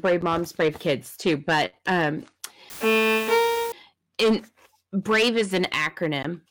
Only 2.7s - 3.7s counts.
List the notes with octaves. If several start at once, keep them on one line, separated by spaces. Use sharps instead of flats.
A3
A#4